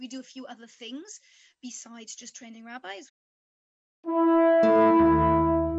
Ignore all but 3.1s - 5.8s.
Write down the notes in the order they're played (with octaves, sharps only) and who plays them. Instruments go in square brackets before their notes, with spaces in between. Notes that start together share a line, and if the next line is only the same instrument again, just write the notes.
[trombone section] E4
[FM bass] A3
D#2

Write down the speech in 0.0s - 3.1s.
We do a few other things besides just training rabbis.